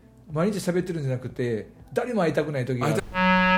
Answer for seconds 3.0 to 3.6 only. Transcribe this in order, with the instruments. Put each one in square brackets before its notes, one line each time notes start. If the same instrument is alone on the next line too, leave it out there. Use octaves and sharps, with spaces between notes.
[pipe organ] F#3